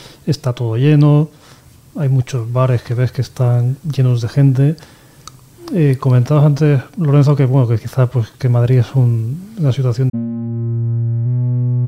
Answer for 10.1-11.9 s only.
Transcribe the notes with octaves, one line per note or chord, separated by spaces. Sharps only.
A#2
B2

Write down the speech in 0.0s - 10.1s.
está todo lleno, hay muchos bares que ves que están llenos de gente. Eh, comentabas antes, Lorenzo, que bueno, que quizá pues que Madrid es un- una situación